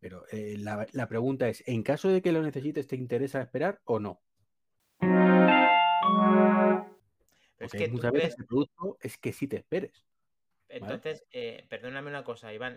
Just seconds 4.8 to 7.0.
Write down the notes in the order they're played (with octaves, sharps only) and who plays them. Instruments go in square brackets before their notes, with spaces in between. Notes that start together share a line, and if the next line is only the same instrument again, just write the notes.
[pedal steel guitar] F#3 [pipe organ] C4 D#4 F4
[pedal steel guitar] F5 A5
[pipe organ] F#3 G#3 [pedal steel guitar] C#6